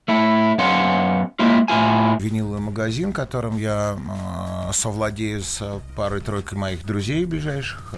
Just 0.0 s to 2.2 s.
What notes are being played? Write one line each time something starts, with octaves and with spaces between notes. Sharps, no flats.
A3 E4
F#2 B3 C#4 F5 F#5 C6
G#3 A#3 E4 F4
A2 E4 F4 G#5